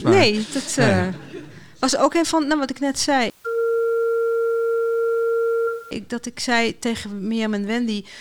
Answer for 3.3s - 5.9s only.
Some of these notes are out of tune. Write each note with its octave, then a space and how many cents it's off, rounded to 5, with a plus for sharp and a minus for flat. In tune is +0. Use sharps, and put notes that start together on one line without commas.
A#4 -20